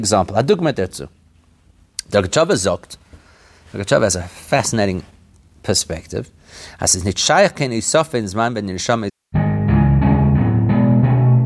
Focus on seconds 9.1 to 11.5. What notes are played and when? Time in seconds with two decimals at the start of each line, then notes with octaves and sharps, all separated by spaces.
9.34 G#2 D#3 G#3
9.68 C#2 C#3 E3 G#3
10.02 D#2 C#3 G#3 C#4
10.35 A2 F#3 B3
10.69 B2 G#3 B3
11.03 B2 A3 C#4